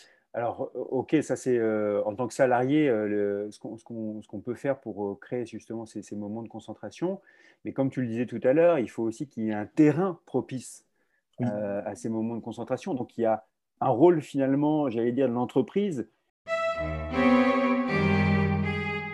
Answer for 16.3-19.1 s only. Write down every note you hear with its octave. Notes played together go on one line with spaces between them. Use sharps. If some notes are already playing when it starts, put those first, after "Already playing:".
E5
D#2
B3 C4 G4 C#5
F#2 D#3 G3 G#3 G4
G#4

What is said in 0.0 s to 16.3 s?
Alors, ok, ça c'est en tant que salarié ce qu'on peut faire pour créer justement ces, ces, moments de concentration. Mais comme tu le disais tout à l'heure, il faut aussi qu'il y ait un terrain propice à ces moments de concentration. Donc, il y a un rôle finalement, j'allais dire, de l'entreprise.